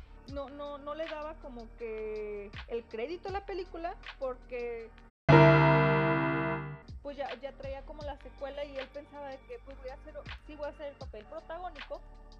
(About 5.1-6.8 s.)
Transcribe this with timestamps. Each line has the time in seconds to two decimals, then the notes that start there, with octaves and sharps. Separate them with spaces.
5.29 C2 D3 E4 A#4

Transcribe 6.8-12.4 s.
pues ya, ya traía como la secuela y él pensaba de que pues voy a hacer, sí voy a hacer el papel protagónico,